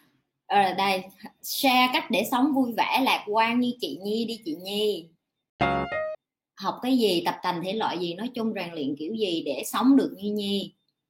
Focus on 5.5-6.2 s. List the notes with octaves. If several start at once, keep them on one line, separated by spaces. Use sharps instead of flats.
C#2 C#3 F#3 F5
D#5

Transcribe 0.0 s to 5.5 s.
ở ờ, đây, share cách để sống vui vẻ, lạc quan như chị Nhi đi, chị Nhi?